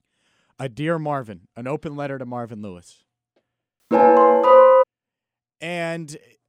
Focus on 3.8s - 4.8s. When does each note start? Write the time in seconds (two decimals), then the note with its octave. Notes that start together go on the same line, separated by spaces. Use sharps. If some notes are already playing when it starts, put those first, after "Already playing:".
3.91 A#3 E4 B4 C#5 G#5 A5
4.17 C6
4.44 C5 B5 D#6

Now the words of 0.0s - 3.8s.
A Dear Marvin, an open letter to Marvin Lewis.